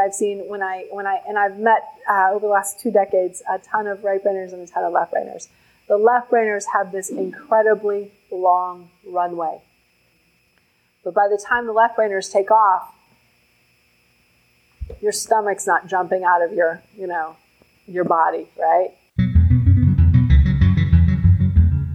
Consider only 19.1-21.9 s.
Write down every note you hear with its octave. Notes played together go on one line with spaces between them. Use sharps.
B2 F#3
E2 G#3
B2 B3
F#2 C#4
B3
C#3
F#3
E2 E3
B2 F#3
C#2 E3
C#3 F#3
F#2 F#3
C#3 E3
E2 E3
C#3 F#3
F#2 E3
C#3 F#3
E2 G#3
C#3